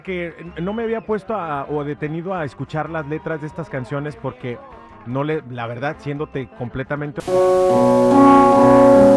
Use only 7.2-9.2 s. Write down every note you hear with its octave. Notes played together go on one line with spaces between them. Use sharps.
F#3
B2
C#4
B2
G#3